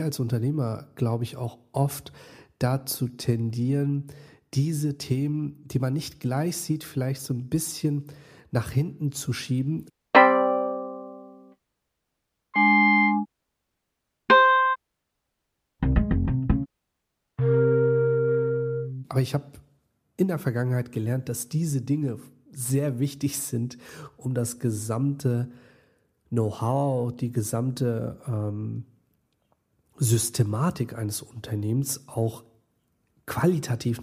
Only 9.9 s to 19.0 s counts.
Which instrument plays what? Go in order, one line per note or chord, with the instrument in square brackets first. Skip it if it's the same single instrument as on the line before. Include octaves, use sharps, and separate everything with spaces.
[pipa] G3 C4 D5 B5
[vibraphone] G#3 D4 G#5 [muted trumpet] C6
[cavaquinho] C5
[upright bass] C2
G#3
F1
C3
C#3
[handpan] C3 [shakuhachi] A#4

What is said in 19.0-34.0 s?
Aber ich habe in der Vergangenheit gelernt, dass diese Dinge sehr wichtig sind, um das gesamte Know-how, die gesamte ähm, Systematik eines Unternehmens auch qualitativ